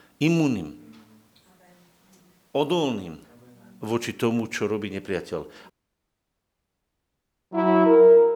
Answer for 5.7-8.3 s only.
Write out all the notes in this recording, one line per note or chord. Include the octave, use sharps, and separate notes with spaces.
F#3 E4
A#4